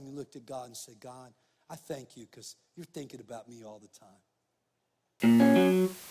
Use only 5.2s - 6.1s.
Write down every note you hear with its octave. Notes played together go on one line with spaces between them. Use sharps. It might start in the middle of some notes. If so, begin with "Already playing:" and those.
A#2
C#4
F#3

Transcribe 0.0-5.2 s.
you looked at God and said, God, I thank you because you're thinking about me all the time.